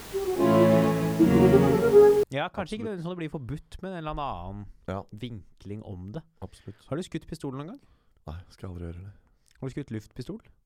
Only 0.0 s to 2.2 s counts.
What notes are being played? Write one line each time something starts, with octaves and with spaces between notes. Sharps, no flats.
G4
F#4
A2 E3 A3 C#4 F4
E2 C#3 F#3 A#3 E4
F4
F#4
G4
G#4
A4
A#4
G#4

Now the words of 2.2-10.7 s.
Ja, kanskje Absolutt. ikke sånn det blir forbudt, men en eller annen Ja, vinkling om det. absolutt. Har du skutt pistol noen gang? Nei, skal aldri gjøre det. Har du skutt luftpistol?